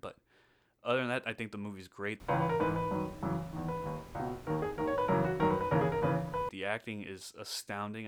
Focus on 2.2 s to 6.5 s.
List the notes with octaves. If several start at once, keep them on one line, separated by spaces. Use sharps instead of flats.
C#2 C#3 E3 B4
B4
A#4
G#2 E3 B4
B4
F#2 D#3
F#2 C#3 E3
E2 D#3
B4
D#2 D#3
C#2 B2
D#2 D#3 A#4
G#4
D#2 D#3 A#4
C#5
B4
F#2 C#3 E3 A#4
F#4
F#2 D#3 A#4
B4
B4
D#2 C#3 E3 A#4
G#4
A#4
D#2 C#3 E3 B4
B4